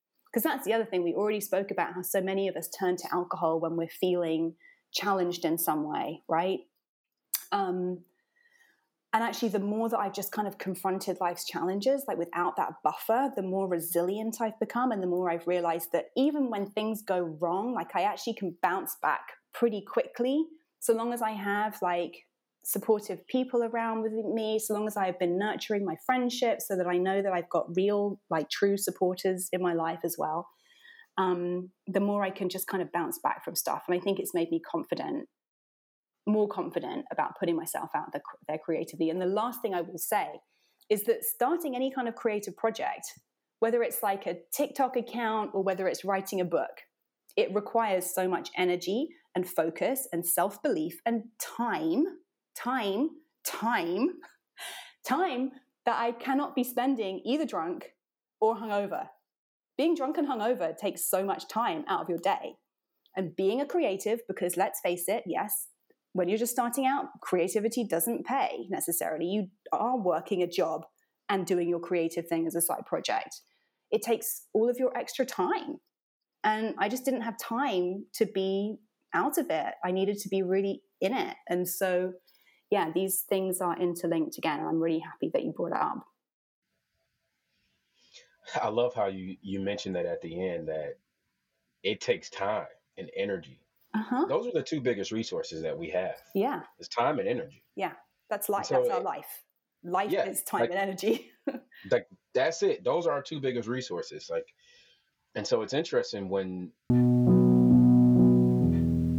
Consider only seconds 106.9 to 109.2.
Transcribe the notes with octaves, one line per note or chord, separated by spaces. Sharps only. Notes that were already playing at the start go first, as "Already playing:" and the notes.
Already playing: B2
F#3 B3
B2
F#3 B3
E2